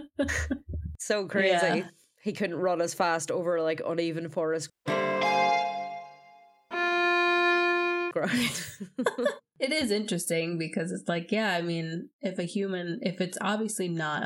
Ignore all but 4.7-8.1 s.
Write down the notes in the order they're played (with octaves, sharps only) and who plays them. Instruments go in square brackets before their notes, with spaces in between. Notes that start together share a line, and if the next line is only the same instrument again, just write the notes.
[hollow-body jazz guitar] D3 G3 A#3 [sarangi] C5 [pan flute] E5
[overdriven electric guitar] F5 [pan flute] G#5
[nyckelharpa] F4